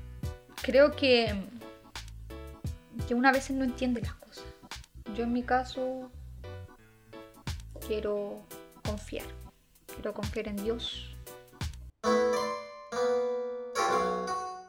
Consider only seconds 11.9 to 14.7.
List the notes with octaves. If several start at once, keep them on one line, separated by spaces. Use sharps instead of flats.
A3 B3 E4
D5 C6
A#3 B3
F4 G4 A4 A#4 C#5
B1 F#3 F5
F#4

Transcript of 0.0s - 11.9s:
creo que, que una vez no entiende las cosas. Yo en mi caso quiero confiar. Quiero confiar en Dios.